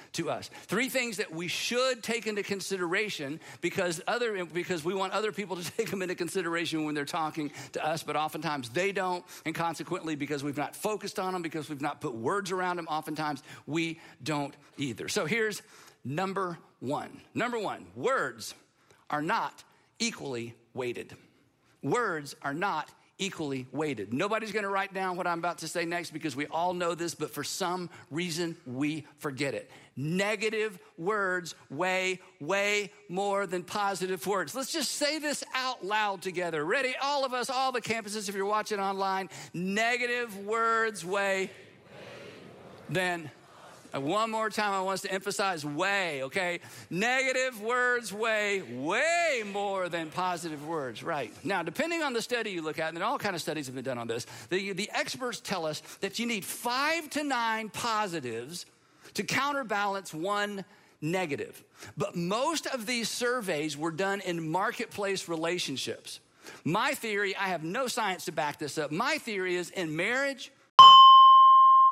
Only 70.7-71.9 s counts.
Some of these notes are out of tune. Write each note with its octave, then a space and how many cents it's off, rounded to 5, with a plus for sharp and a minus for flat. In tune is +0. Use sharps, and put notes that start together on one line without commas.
C6 +20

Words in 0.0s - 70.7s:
to us. Three things that we should take into consideration because other because we want other people to take them into consideration when they're talking to us, but oftentimes they don't, and consequently because we've not focused on them, because we've not put words around them, oftentimes we don't either. So here's number 1. Number 1, words are not equally weighted words are not equally weighted. Nobody's gonna write down what I'm about to say next because we all know this, but for some reason we forget it. Negative words weigh way more than positive words. Let's just say this out loud together. Ready? All of us, all the campuses, if you're watching online, negative words weigh than one more time, I want us to emphasize way, okay? Negative words weigh way more than positive words, right? Now, depending on the study you look at, and all kind of studies have been done on this, the, the experts tell us that you need five to nine positives to counterbalance one negative. But most of these surveys were done in marketplace relationships. My theory, I have no science to back this up. My theory is in marriage,